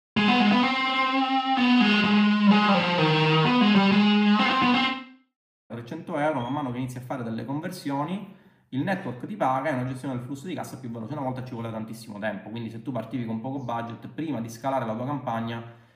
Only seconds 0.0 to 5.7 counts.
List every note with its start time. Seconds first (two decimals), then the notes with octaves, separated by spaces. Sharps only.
0.17 G#3
0.28 B3
0.40 G#3
0.52 B3
0.63 C4
1.57 B3
1.80 G#3
2.04 G#3
2.47 G3
2.51 G#3
2.68 G3
2.74 F3
2.98 D#3
3.45 B3
3.61 G#3
3.75 G3
3.92 G#3
4.39 C4
4.45 B3
4.50 C4
4.62 B3
4.74 C4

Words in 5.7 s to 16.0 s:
300 euro, man mano che inizi a fare delle conversioni il network ti paga e una gestione del flusso di cassa più veloce. Una volta ci vuole tantissimo tempo, quindi se tu partivi con poco budget, prima di scalare la tua campagna